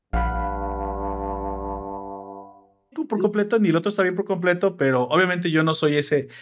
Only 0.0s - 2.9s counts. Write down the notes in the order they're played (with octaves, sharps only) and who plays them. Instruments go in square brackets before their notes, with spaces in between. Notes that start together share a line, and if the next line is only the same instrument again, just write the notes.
[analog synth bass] A#1 [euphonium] G2 [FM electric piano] F5 F#5 B5